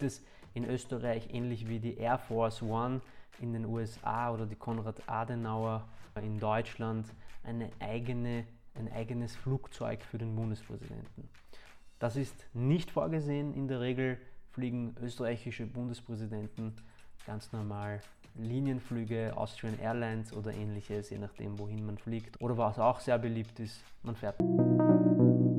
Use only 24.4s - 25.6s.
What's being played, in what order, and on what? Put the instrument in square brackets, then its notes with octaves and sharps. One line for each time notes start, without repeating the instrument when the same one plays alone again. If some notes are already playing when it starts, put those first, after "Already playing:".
Already playing: [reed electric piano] B2 F#3 E4 F4
B2 D#4
D#4
F#3 D4
B2